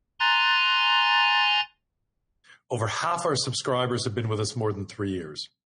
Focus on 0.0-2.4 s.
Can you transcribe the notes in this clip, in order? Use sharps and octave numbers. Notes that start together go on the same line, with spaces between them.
G#5 A#5 C6 F#6 A6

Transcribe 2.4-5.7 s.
over half our subscribers have been with us more than three years.